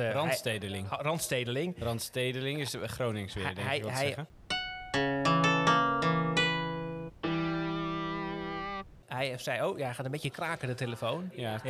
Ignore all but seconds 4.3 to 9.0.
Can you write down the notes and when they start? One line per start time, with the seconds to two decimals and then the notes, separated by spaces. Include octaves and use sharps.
4.50 F#5
4.94 C#3
5.25 E3
5.44 A4
5.67 A#3
6.02 E3
6.37 B4
7.24 E3 G3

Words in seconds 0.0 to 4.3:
eh, Randstedeling. hij- Randstedeling. Randstedeling is Gronings weer, Hij, denk hij, ik hij, zeggen.